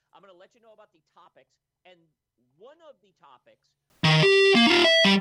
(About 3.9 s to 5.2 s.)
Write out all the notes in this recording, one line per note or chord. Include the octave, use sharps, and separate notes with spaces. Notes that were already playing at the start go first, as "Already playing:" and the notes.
D#3
G4
A#3
D#4 F4
E5
G3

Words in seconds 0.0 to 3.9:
I'm going to let you know about the topics, and one of the topics